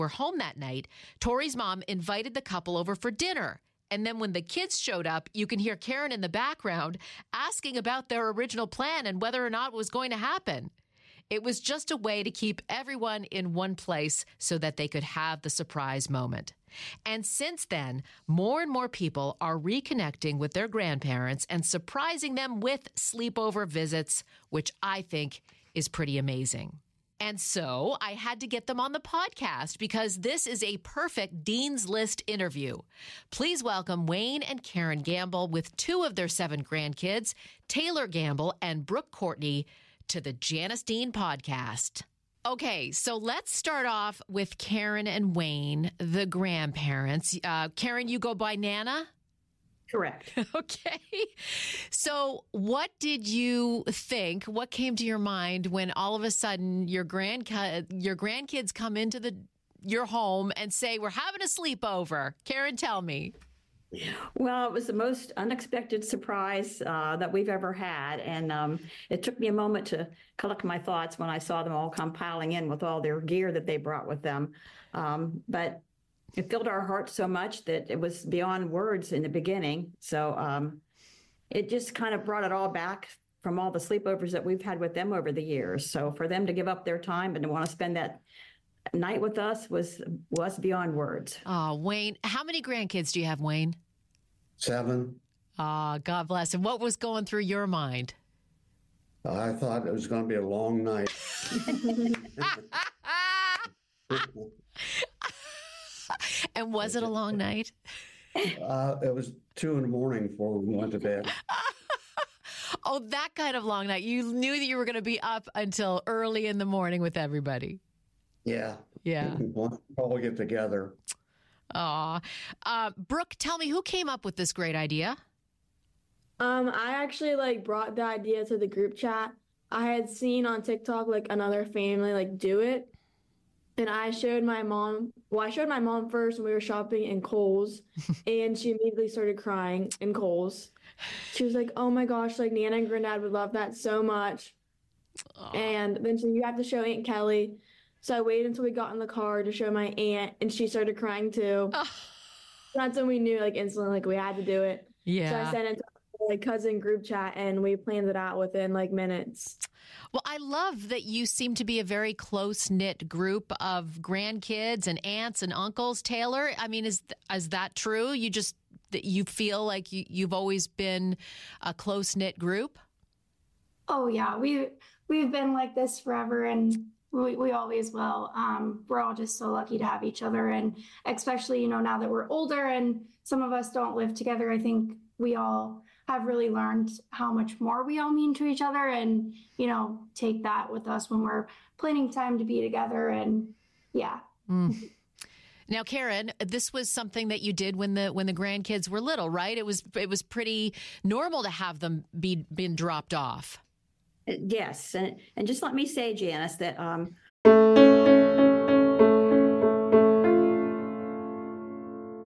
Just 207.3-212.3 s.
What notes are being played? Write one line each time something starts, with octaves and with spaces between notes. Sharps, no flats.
A3
C#4
C#4
C#4
C#4
A3
C#4
A3
A3
F4